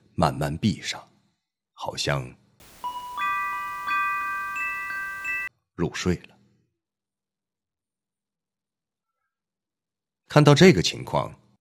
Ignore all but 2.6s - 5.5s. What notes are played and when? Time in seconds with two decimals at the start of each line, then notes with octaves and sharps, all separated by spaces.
2.84 B5
3.18 D6 G6 B6 D#7
3.53 B5
3.87 D6 G6 B6 D#7
4.21 G6
4.56 B6 E7
4.90 G6
5.25 B6 E7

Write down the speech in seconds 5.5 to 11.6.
入睡了。看到这个情况，